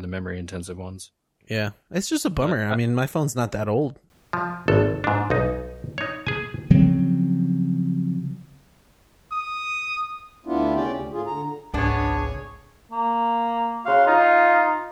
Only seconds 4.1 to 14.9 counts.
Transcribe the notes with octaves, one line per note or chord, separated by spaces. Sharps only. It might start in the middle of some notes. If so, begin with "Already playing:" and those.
F3
G#1 A4
G#2 D4
B1 D#4
D#4 C#5
G#4 G#5
C#3 F3 F#3 C4
D#6
D2 B3 D4 E4 F4
C#3 C#4 G4 D5 G5
D2
A2 F4 G#4
D3 A#5
G#1 C#2 G#3 B3 D4 G#4 C#5
A#3
C#3 F#4 F5 C6
D#4 F4